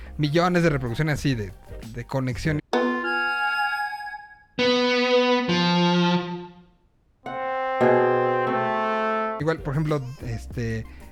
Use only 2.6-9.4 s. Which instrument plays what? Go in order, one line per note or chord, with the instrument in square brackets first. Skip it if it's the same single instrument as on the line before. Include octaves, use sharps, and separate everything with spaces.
[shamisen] B3 [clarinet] F4
[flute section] F#5 G#5 G#6 [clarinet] F6
[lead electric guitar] B3
F3
[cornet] C4 [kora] F#5
[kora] B2 G#4
[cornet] A3 [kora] C4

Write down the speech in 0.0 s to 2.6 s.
millones de reproducciones así, de, de conexión.